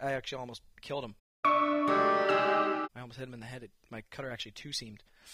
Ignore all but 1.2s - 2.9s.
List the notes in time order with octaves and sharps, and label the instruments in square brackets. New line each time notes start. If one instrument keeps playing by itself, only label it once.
[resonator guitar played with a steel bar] D4 [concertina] E5 [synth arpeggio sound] C#6
[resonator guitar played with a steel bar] F#3 G#3 A3 [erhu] G4 [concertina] D5
[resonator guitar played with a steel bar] G#3 D#4 G#4 [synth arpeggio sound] E6